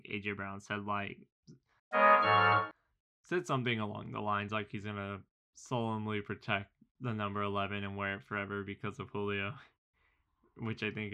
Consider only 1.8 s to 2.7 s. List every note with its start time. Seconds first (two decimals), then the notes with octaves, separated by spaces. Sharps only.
1.93 G#3 B3 A#4 C#5 D#5
2.22 G#2 F#3 A4 C#6 F6